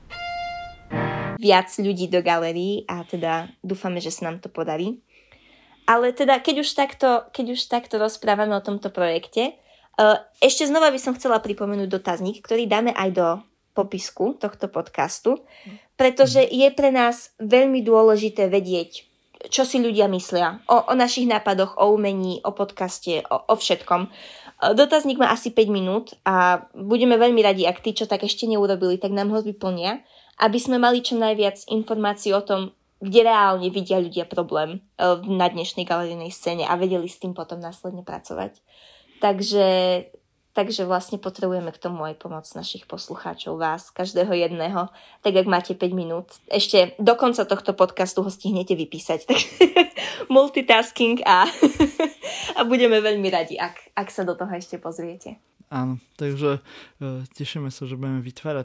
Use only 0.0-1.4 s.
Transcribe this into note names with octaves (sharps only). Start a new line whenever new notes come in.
F5
A#2 D3 D#3 G3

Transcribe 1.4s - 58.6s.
viac ľudí do galerii a teda dúfame, že sa nám to podarí. Ale teda, keď už takto, keď už takto rozprávame o tomto projekte, uh, ešte znova by som chcela pripomenúť dotazník, ktorý dáme aj do popisku tohto podcastu, pretože je pre nás veľmi dôležité vedieť, čo si ľudia myslia o, o našich nápadoch, o umení, o podcaste, o, o všetkom. Dotazník má asi 5 minút a budeme veľmi radi, ak tí, čo tak ešte neurobili, tak nám ho vyplnia, aby sme mali čo najviac informácií o tom, kde reálne vidia ľudia problém e, na dnešnej galerijnej scéne a vedeli s tým potom následne pracovať. Takže Takže vlastne potrebujeme k tomu aj pomoc našich poslucháčov, vás, každého jedného. Tak ak máte 5 minút, ešte do konca tohto podcastu ho stihnete vypísať. Takže multitasking a, a budeme veľmi radi, ak, ak sa do toho ešte pozriete. Áno, takže uh, tešíme sa, že budeme vytvárať